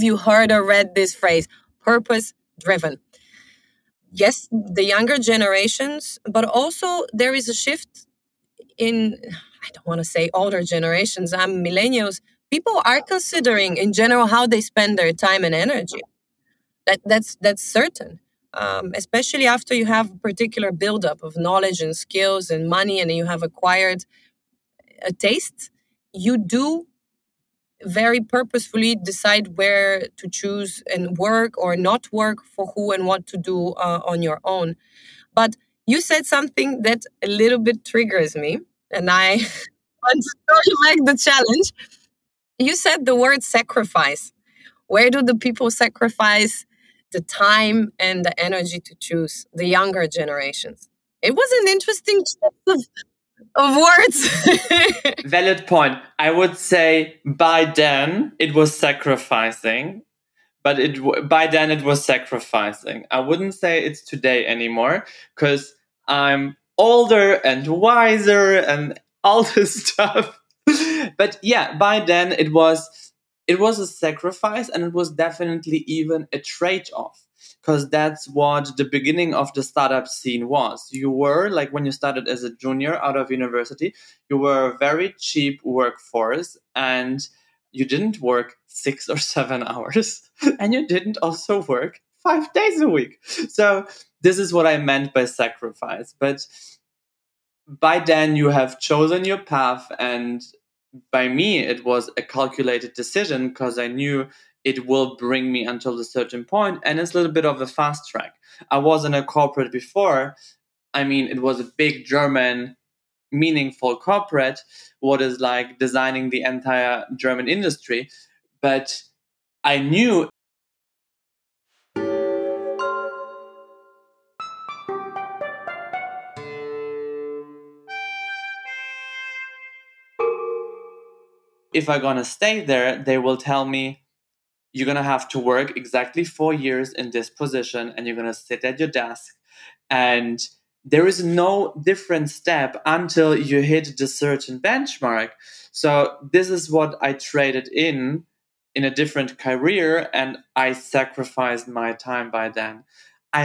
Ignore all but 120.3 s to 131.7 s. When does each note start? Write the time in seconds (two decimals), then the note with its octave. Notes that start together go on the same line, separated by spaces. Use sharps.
121.96 A3 E4 G4 C#5
122.79 C6 F6
124.40 E6
124.69 D6
124.89 G4
125.16 G5
125.41 D5
125.67 F5
125.93 F#5
126.37 D3
127.89 G5
128.66 C5
130.19 F#4 G4 A4 A#4 G#5 D6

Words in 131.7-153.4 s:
if I'm gonna stay there, they will tell me you're gonna have to work exactly four years in this position, and you're gonna sit at your desk and there is no different step until you hit the certain benchmark. So this is what I traded in in a different career and I sacrificed my time by then. I